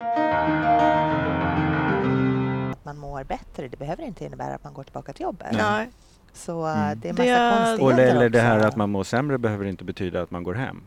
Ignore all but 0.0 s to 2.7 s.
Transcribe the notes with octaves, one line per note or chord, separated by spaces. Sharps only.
A#3
D#4
D#2
D#3
A#3
D#4
D#3
F1
F1
D#2
D#3
F1
G3
C3